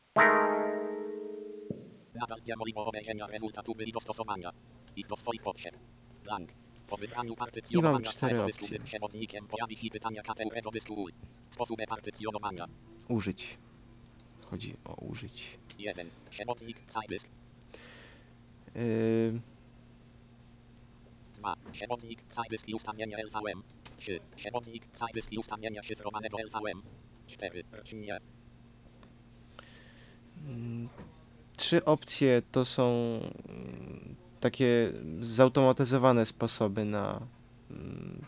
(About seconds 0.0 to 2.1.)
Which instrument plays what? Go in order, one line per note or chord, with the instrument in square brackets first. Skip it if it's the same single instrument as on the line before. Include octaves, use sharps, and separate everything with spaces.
[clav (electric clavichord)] G#3 A3 D#4 A#4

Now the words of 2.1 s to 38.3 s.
nadal nie możliwe obejrzenia rezultatu i dostosowania i do swoich potrzeb. Blank. Po wybraniu partycjonowania całego dysku z przewodnikiem pojawi się pytania kategorii dysku. Sposób partycjonowania. użyć. Chodzi o użyć. 1. Przewodnik, cydysk. Yy, 2. Przewodnik, cydysk i ustawienia LVM. 3. Przewodnik, cydysk i ustawienia szyfrowanego LVM. 4. Nie. Trzy opcje to są mm, takie zautomatyzowane sposoby na mm,